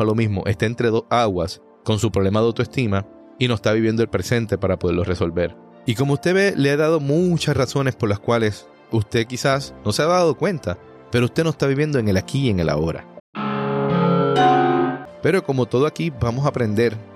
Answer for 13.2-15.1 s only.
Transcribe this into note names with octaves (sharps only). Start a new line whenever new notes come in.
C#3 G#3 E4
F3 G#4 A#4
C4 F4 F#4 D#5 F#5 G5